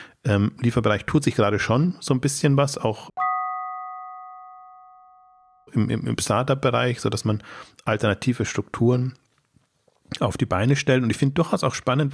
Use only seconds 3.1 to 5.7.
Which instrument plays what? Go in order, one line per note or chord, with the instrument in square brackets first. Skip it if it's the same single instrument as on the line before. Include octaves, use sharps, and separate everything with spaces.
[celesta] F#5 C#6 D#6 B6